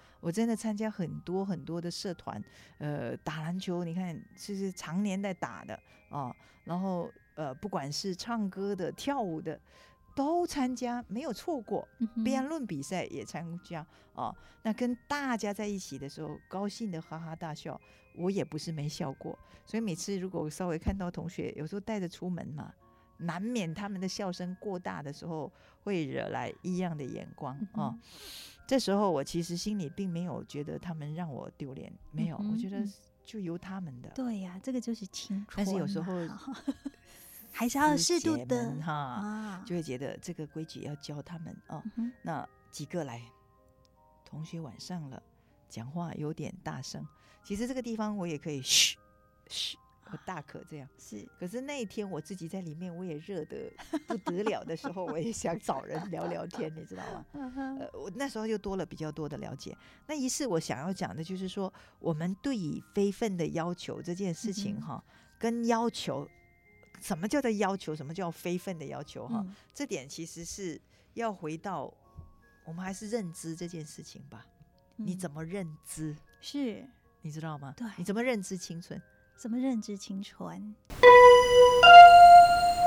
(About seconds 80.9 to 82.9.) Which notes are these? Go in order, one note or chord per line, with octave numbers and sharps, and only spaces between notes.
B4
F5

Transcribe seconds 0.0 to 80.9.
我真的参加很多很多的社团，呃，打篮球，你看就是常年在打的哦。然后呃，不管是唱歌的、跳舞的，都参加，没有错过。嗯辩论比赛也参加哦。那跟大家在一起的时候，高兴的哈哈大笑，我也不是没笑过。所以每次如果稍微看到同学，有时候带着出门嘛，难免他们的笑声过大的时候，会惹来异样的眼光嗯哦。这时候我其实心里并没有觉得他们让我丢脸，没有，嗯我觉得嗯就由他们的。对呀、这个就是青春。但是有时候还是要适度的哈，啊。就会觉得这个规矩要教他们哦。嗯那几个来，同学晚上了，讲话有点大声。其实这个地方我也可以嘘嘘，我大可这样。是可是那一天我自己在里面，我也热得不得了的时候，我也想找人聊聊天，你知道吗？嗯呃，我那时候就多了比较多的了解。那一次我想要讲的，就是说，我们对于非分的要求这件事情嗯哈，跟要求什么叫做要求，什么叫非分的要求哈，嗯这点其实是要回到我们还是认知这件事情吧。你嗯怎么认知？是你知道吗？对你怎么认知青春？怎么认知青春？